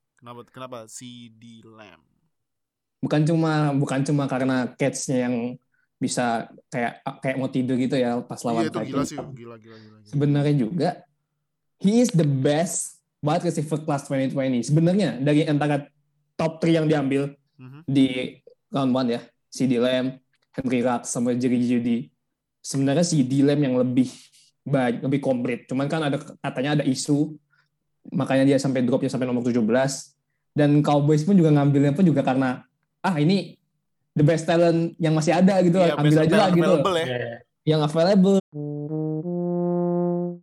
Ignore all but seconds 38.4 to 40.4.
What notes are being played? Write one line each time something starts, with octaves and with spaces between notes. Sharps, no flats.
D3
D#3
F3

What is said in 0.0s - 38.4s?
Kenapa kenapa CD Lamb? bukan cuma bukan cuma karena catch-nya yang bisa kayak kayak mau tidur gitu ya pas lawan Iya itu gila Vikings. sih, gila gila gila. gila. Sebenarnya juga he is the best wide receiver class 2020. Sebenarnya dari antara top 3 yang diambil Mhm. di round 1 ya, CD Lamb, Henry Ruggs sama Jerry Judy. Sebenarnya CD Lamb yang lebih baik, lebih komplit. Cuman kan ada katanya ada isu makanya dia sampai dropnya sampai nomor 17 dan Cowboys pun juga ngambilnya pun juga karena ah ini the best talent yang masih ada gitu Iya, ambil aja lah gitu. ya. Iya. yang available.